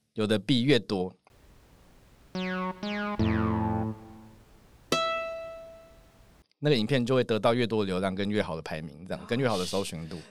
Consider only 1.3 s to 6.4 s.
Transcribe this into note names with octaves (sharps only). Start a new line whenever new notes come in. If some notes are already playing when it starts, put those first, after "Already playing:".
F#3
G#3
F2 A2
E5